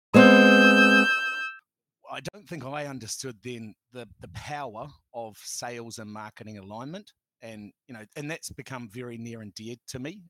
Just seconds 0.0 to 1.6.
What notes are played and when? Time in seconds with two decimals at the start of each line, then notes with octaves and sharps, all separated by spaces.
0.14 G#3 B3 C4 E6 G6